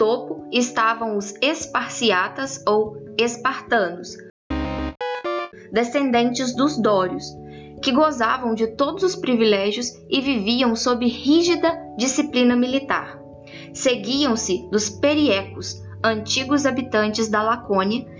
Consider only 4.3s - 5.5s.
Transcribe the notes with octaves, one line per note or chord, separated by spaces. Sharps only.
C#2 C4 D#4
B4 G#5
F4 D5 D6